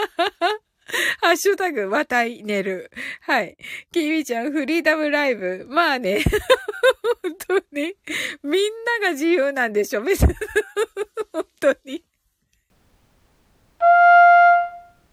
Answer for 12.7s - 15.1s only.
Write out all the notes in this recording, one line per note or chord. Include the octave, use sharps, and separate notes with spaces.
F5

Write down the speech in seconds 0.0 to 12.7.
ハッシュタグ、またい寝る。はい。キミちゃん、フリーダムライブ。まあね。本当に。みんなが自由なんでしょ別に。本当に。